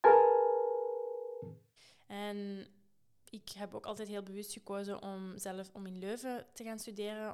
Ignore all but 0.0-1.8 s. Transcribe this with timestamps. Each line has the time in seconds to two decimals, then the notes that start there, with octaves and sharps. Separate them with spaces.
0.04 G#4 A#4 B4 G#5 A5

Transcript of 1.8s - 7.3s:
En ik heb ook altijd heel bewust gekozen om zelf om in Leuven te gaan studeren,